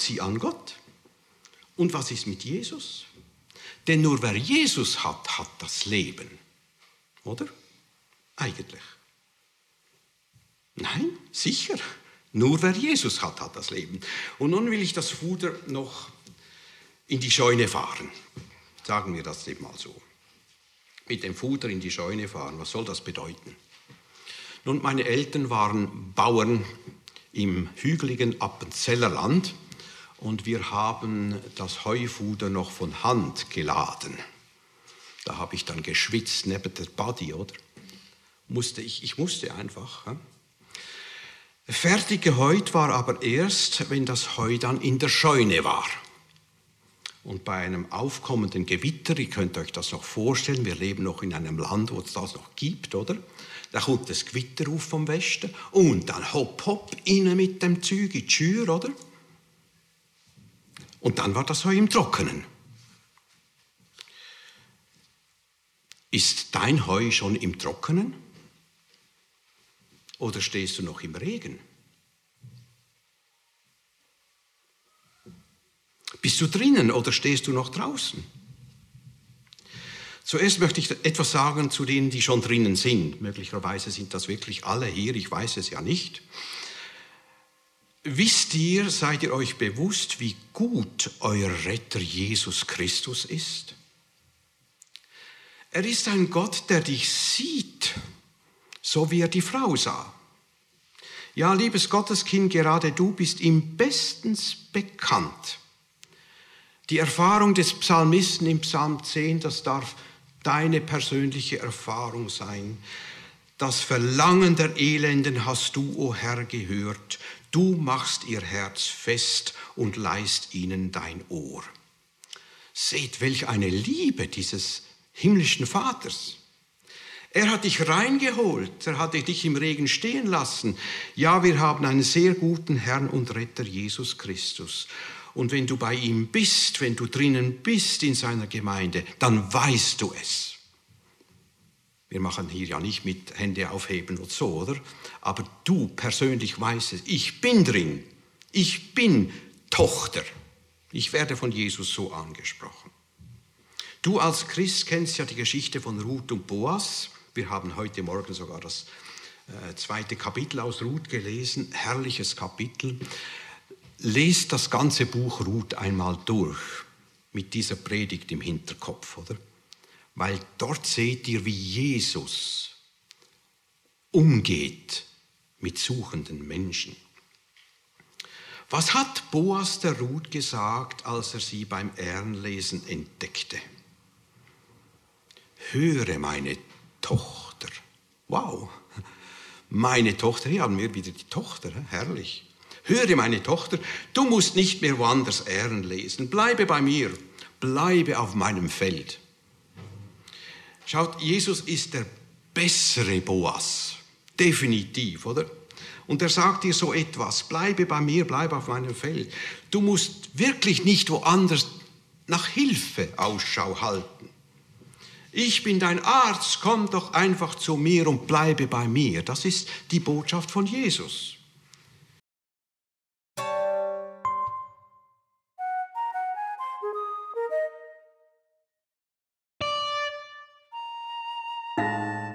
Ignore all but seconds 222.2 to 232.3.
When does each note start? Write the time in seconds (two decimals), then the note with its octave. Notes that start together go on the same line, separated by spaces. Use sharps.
223.37 G3 C#5 A5
224.25 C6
225.58 F#5
225.95 A#5
226.13 F#5
226.35 G#5
226.59 C6
226.82 G#4
226.94 D#6
227.35 A#4
227.50 D#5
229.61 D5 D6
230.72 A#5
231.78 A2 G#3 D#4 F5 A5 A#6